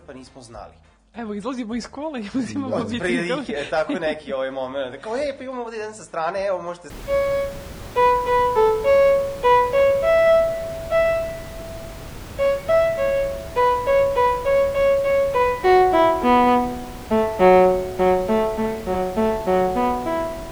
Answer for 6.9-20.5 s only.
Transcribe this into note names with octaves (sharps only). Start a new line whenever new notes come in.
C#5
B4
B4
A4
C#5
B4
C#5
E5
E5
C#5
E5
C#5
B4
C#5
B4
C#5
C#5
C#5
B4
F#4
E4
B3
A3
F#3
F#3
A3
A3
F#3
A3
F#3
B3
E4